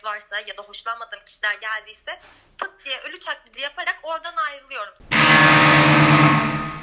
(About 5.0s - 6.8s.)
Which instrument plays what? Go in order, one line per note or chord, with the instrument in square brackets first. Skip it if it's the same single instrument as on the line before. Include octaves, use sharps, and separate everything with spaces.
[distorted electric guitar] D2 D#3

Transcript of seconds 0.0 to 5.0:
varsa ya da hoşlanmadığım kişiler geldiyse pıt diye ölü taklidi yaparak oradan ayrılıyorum